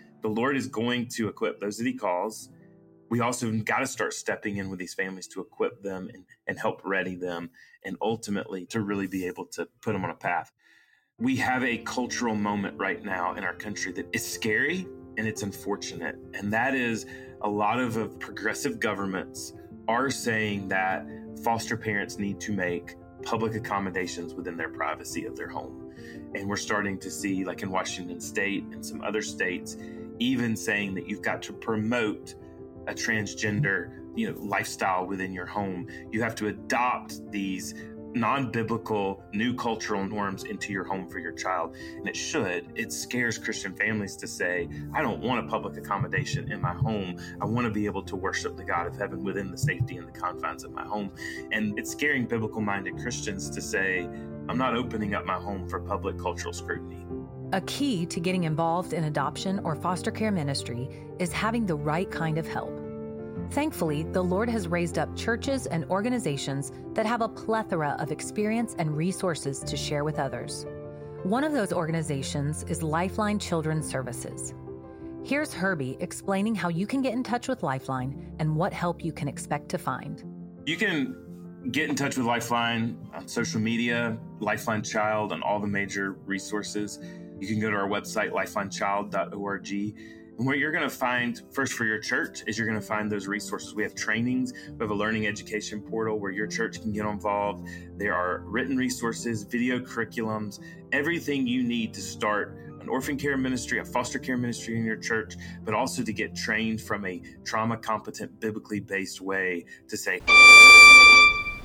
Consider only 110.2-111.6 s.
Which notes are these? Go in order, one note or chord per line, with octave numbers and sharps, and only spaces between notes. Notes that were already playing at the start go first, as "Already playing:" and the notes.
D6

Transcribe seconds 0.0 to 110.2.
the Lord is going to equip those that He calls. We also got to start stepping in with these families to equip them and, and help ready them and ultimately to really be able to put them on a path we have a cultural moment right now in our country that is scary and it's unfortunate. And that is a lot of, of progressive governments are saying that foster parents need to make public accommodations within their privacy of their home. And we're starting to see, like in Washington state and some other states, even saying that you've got to promote a transgender you know lifestyle within your home you have to adopt these non biblical new cultural norms into your home for your child. And it should. It scares Christian families to say, I don't want a public accommodation in my home. I want to be able to worship the God of heaven within the safety and the confines of my home. And it's scaring biblical minded Christians to say, I'm not opening up my home for public cultural scrutiny. A key to getting involved in adoption or foster care ministry is having the right kind of help. Thankfully, the Lord has raised up churches and organizations that have a plethora of experience and resources to share with others. One of those organizations is Lifeline Children's Services. Here's Herbie explaining how you can get in touch with Lifeline and what help you can expect to find. You can get in touch with Lifeline on social media, Lifeline Child, on all the major resources. You can go to our website, lifelinechild.org and what you're going to find first for your church is you're going to find those resources. We have trainings, we have a learning education portal where your church can get involved. There are written resources, video curriculums, everything you need to start an orphan care ministry, a foster care ministry in your church, but also to get trained from a trauma competent, biblically based way to say,